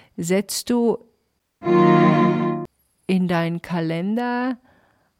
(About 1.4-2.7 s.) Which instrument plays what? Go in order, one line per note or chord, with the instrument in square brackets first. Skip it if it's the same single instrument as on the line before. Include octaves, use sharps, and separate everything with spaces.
[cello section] D#3 F#3 A#3 F4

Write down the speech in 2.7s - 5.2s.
in deinen Kalender